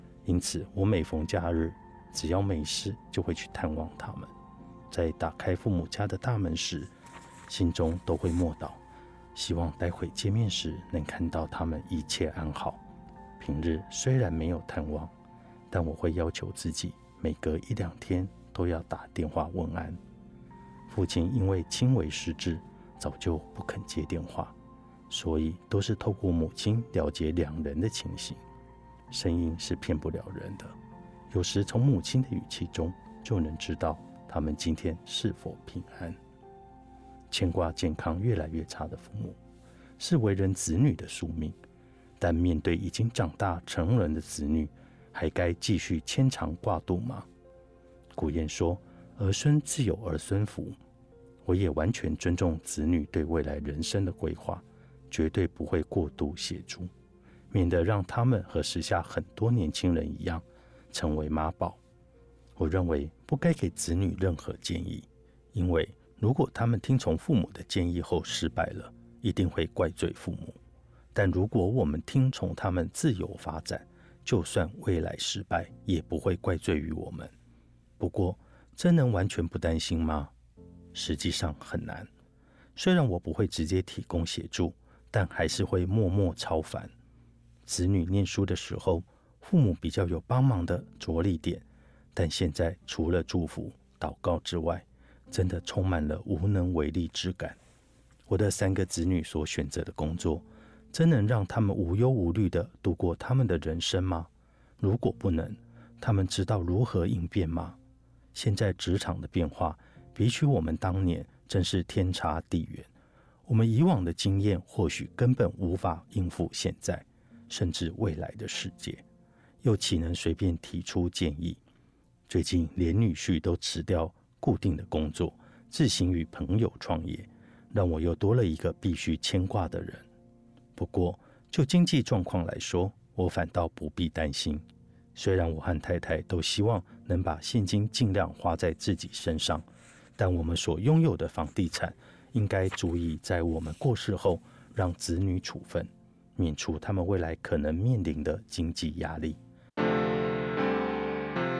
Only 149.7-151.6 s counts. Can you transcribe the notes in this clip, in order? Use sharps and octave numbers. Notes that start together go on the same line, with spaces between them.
D2 C3 F3 A3 D4
D2 D3 G3 C4
C3 F3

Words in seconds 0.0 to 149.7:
因此我每逢假日，只要没事就会去探望他们。在打开父母家的大门时，心中都会默祷，希望待会见面时能看到他们一切安好。平日虽然没有探望，但我会要求自己每隔一两天都要打电话问安。父亲因为轻微失智，早就不肯接电话。所以都是透过母亲了解两人的情形，声音是骗不了人的。有时从母亲的语气中就能知道他们今天是否平安。牵挂健康越来越差的父母，是为人子女的宿命。但面对已经长大成人的子女，还该继续牵肠挂肚吗？古谚说：“儿孙自有儿孙福。”我也完全尊重子女对未来人生的规划。绝对不会过度协助，免得让他们和时下很多年轻人一样成为妈宝。我认为不该给子女任何建议，因为如果他们听从父母的建议后失败了，一定会怪罪父母；但如果我们听从他们自由发展，就算未来失败，也不会怪罪于我们。不过，真能完全不担心吗？实际上很难。虽然我不会直接提供协助。但还是会默默超凡。子女念书的时候，父母比较有帮忙的着力点，但现在除了祝福、祷告之外，真的充满了无能为力之感。我的三个子女所选择的工作，真能让他们无忧无虑的度过他们的人生吗？如果不能，他们知道如何应变吗？现在职场的变化，比起我们当年，真是天差地远。我们以往的经验或许根本无法应付现在甚至未来的世界，又岂能随便提出建议？最近连女婿都辞掉固定的工作，自行与朋友创业，让我又多了一个必须牵挂的人。不过，就经济状况来说，我反倒不必担心。虽然我和太太都希望能把现金尽量花在自己身上，但我们所拥有的房地产应该足以在我们过世后让子女处分，免除他们未来可能面临的经济压力。